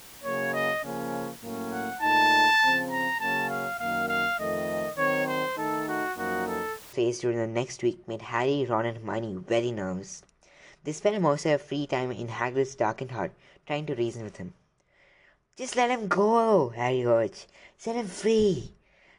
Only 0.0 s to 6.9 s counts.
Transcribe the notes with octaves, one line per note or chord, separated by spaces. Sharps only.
C#3 F#3 A#3 C#5
D#5
C#3 F3 A#3 C#4
A2 F#3 A#3 C#4
F#5
A#2 A3 D#4 A5
C#3 F3 C4
A#5
C#3 F#3 A#3 C#4 A5
F5
F#2 D#3 A#3 F5
F5
F2 D#3 A3 D#5
D#3 F#3 C4 C#5
C5
D#3 A3 D#4 A4
F#4
F#2 F3 A#3 D#4 F#4
A4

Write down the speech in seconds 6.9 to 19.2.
face during the next week made Harry, Ron, and Hermione very nervous. They spent most of their free time in Hagrid's darkened hut, trying to reason with him. Just let him go, Harry urged. Set him free.